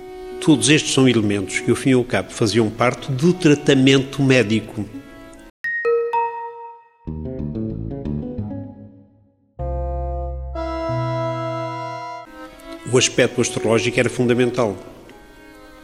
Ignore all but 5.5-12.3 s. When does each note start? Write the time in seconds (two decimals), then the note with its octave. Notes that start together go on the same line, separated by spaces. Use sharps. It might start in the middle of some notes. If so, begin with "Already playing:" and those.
5.64 A#6
5.85 A#4
6.13 A#5
7.07 D#2
7.25 C3
7.39 D2
7.55 A2
7.70 A1
7.91 C#3
8.05 D2
8.22 B3
8.38 G#2
8.50 C#4
9.59 C2 F3
10.56 E4 B4 E5 F5
10.89 B2